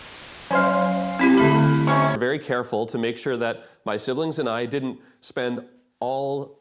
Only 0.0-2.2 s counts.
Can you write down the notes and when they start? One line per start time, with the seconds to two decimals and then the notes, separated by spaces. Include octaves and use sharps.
0.51 F#3 C#4 C5 F5
1.19 C4 E4 G4
1.38 D3 A3 B5
1.87 C3 C#4 C#6